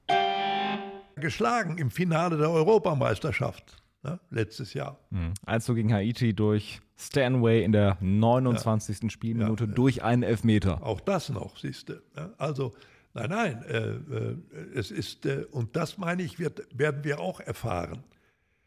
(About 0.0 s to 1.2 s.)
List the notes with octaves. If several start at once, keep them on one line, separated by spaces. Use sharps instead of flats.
G3 G#3 G4 F5 G5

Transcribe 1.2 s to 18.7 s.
geschlagen im Finale der Europameisterschaft ne? letztes Jahr. Also gegen Haiti durch Stanway in der 29. Ja. Spielminute ja. durch einen Elfmeter. Auch das noch, siehst du. Also, nein, nein, äh, äh, es ist, äh, und das meine ich, wird, werden wir auch erfahren.